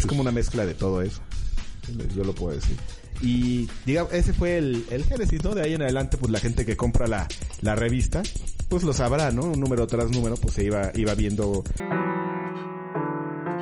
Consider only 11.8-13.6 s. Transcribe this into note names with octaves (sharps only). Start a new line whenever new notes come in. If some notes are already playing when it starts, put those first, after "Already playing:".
Already playing: F3 G3
E3 F#3
D3 E3
F3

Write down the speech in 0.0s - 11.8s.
es como una mezcla de todo eso yo lo puedo decir Y digamos, ese fue el, el génesis, ¿no? De ahí en adelante, pues la gente que compra la, la revista, pues lo sabrá, ¿no? Un número tras número, pues se iba, iba viendo